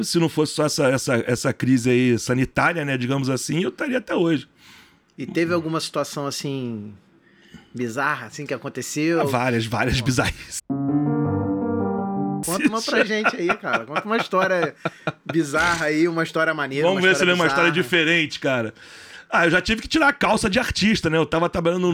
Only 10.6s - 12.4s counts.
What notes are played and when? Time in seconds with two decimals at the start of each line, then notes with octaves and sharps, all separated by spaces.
10.70 C#3
10.88 D3
11.06 A#3
11.25 G2
11.43 G2
11.61 A#3
11.80 G3
11.98 G3
12.16 D3